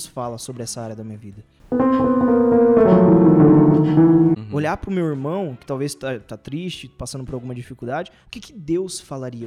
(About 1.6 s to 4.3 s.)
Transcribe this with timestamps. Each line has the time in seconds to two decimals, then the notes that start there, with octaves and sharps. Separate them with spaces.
1.72 B3
1.80 C4
2.00 C4
2.04 B3
2.21 B3
2.28 A#3
2.52 A#3
2.77 A3
2.85 F#3
2.92 F3
3.08 E3
3.24 D#3
3.40 D3
3.48 D#3
3.72 D#3
3.97 E3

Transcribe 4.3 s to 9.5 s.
Olhar para o meu irmão que talvez tá, tá triste, passando por alguma dificuldade, o que, que Deus falaria?